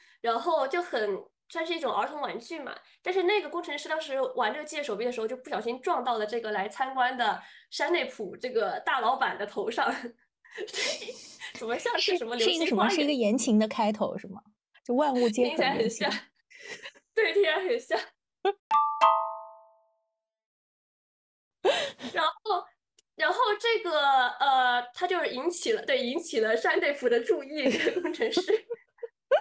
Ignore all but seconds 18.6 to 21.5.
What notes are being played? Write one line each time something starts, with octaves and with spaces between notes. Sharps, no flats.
A5 D6
E5 A5 A#5 C6 C#6 D#6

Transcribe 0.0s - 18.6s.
然后就很算是一种儿童玩具嘛。但是那个工程师当时玩这个机械手臂的时候，就不小心撞到了这个来参观的山内普这个大老板的头上。对，怎么像是什么？是一个什么？是一个言情的开头是吗？就万物皆听起来很像，对，听起来很像。